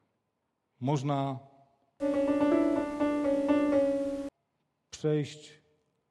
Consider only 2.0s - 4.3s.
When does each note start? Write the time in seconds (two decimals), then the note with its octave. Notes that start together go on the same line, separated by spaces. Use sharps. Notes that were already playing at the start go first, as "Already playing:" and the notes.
Already playing: C#4 D4
2.14 C#4
2.28 D4
2.41 D4
2.51 E4
2.76 D4
3.00 D4
3.24 C#4
3.48 D4
3.72 C#4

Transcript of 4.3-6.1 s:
przejść